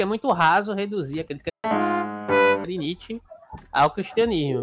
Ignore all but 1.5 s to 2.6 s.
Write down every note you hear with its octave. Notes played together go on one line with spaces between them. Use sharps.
A3
G#2 G#3 F4
G2 G3 B4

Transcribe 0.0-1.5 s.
é muito raso reduzir a crítica